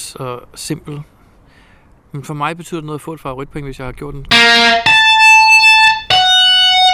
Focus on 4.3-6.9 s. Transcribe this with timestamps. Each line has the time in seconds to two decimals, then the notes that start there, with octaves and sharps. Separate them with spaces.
4.33 A#3
4.87 A5
6.11 F#5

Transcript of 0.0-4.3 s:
og simpel. Men for mig betyder det noget at få et favoritpoint, hvis jeg har gjort en